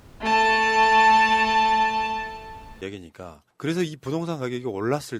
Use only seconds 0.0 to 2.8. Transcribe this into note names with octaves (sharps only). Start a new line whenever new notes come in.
A3 A5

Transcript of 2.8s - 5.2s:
얘기니까. 그래서 이 부동산 가격이 올랐을